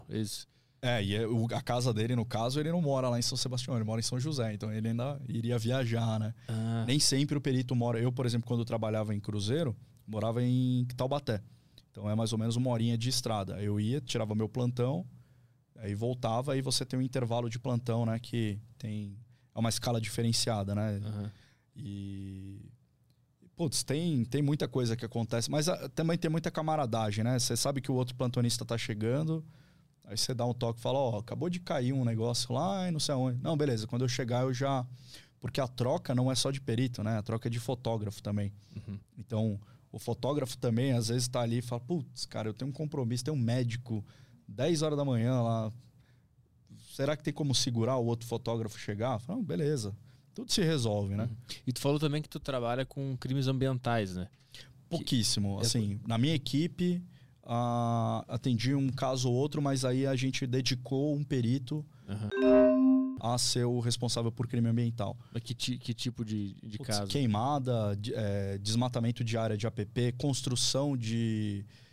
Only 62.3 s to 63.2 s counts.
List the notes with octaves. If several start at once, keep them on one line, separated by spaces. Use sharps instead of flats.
G4
C4
D#5
C4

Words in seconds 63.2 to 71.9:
a ser o responsável por crime ambiental. Mas que, que tipo de, de Putz, caso? Queimada, de, é, desmatamento de área de APP, construção de,